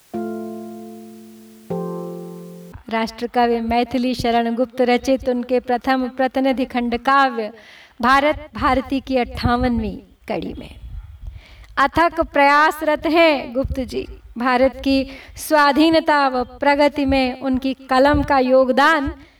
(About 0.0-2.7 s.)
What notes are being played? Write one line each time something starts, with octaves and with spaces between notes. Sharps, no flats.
A3 F4 F5
F3 G4 A4 C5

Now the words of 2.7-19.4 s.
राष्ट्र कवि मैथिली शरण गुप्त रचित उनके प्रथम प्रतिनिधि खंड काव्य भारत भारती की अट्ठावनवीं कड़ी में। अथक प्रयासरत हैं गुप्त जी। भारत की स्वाधीनता व प्रगति में उनकी कलम का योगदान